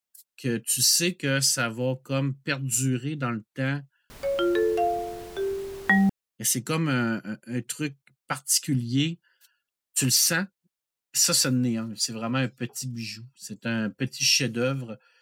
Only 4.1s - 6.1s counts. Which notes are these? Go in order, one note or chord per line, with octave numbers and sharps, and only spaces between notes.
C#5
F4
A4
F5
G4
G3